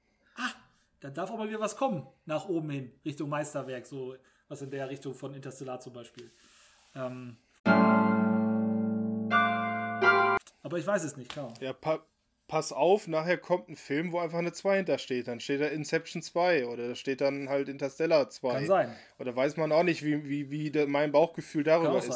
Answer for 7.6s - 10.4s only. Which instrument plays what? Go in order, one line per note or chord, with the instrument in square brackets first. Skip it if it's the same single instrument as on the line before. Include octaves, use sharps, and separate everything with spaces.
[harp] A2 G3 C#4 B5 C6 F6
C5 F5 D6 F#6
G4 F5 B5 C6 D6 F6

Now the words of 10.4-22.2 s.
aber ich weiß es nicht, klar. Ja, pa pass auf, nachher kommt ein Film, wo einfach eine 2 hintersteht. Dann steht da Inception 2 oder da steht dann halt Interstellar 2. Kann sein. Oder weiß man auch nicht, wie, wie, wie mein Bauchgefühl darüber Kann auch ist.